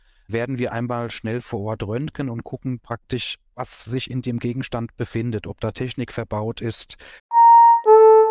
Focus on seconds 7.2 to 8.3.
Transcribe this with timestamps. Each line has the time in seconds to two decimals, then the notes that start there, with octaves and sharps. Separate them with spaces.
7.34 A#5
7.86 A4